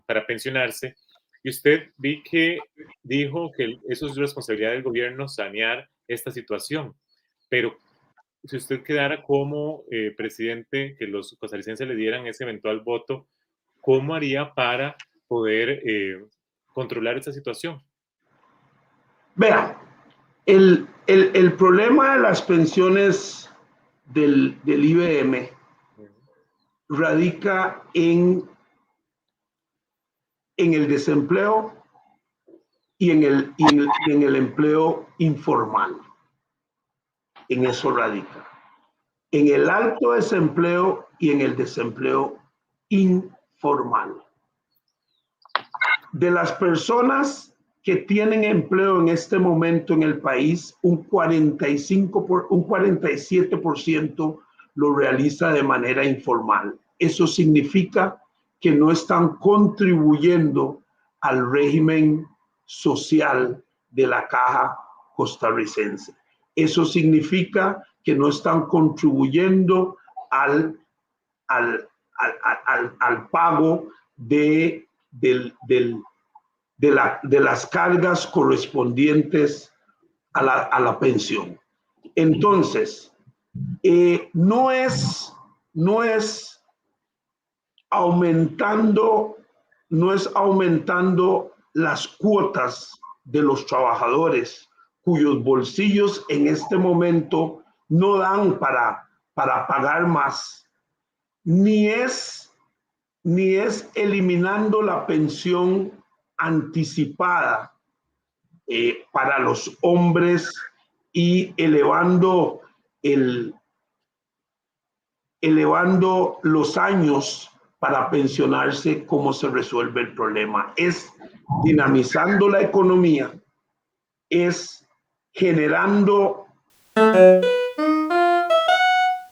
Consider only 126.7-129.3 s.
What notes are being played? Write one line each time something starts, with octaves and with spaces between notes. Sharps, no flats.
A3
F#3
B4
D#4
F4
E5
F#5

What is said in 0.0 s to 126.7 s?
para pensionarse. Y usted vi que dijo que eso es responsabilidad del gobierno sanear esta situación, pero si usted quedara como eh, presidente, que los costarricenses le dieran ese eventual voto, ¿cómo haría para poder eh, controlar esta situación? Vea, el, el, problema de las pensiones del, del IBM radica en, en el desempleo y en el, y en el empleo informal en eso radica. En el alto desempleo y en el desempleo informal. De las personas que tienen empleo en este momento en el país, un 45 por, un 47% lo realiza de manera informal. Eso significa que no están contribuyendo al régimen social de la caja costarricense. Eso significa que no están contribuyendo al, al, al, al pago de, del, del, de, la, de, las cargas correspondientes a la, a la pensión. Entonces, eh, no, es, no es aumentando, no es aumentando las cuotas de los trabajadores cuyos bolsillos en este momento no dan para, para pagar más, ni es, ni es eliminando la pensión anticipada eh, para los hombres y elevando el elevando los años para pensionarse, ¿cómo se resuelve el problema? Es dinamizando la economía, es generando